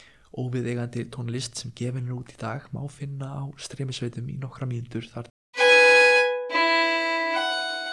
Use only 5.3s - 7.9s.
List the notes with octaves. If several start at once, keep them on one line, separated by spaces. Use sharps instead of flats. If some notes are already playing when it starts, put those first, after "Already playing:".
B4 G#5
E4
F#5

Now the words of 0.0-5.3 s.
Óviðegandi tónlist sem gefinir út í dag má finna á streymisveitum í nokkra mínútur þar